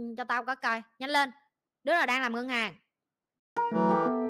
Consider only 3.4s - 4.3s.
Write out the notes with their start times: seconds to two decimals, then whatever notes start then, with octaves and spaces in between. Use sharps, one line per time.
3.56 A#4
3.72 E3 F#3 A3
3.89 G4 A4
4.03 B3 E5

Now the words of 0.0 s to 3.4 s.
cho tao có coi. Nhanh lên. Đứa nào đang làm ngân hàng.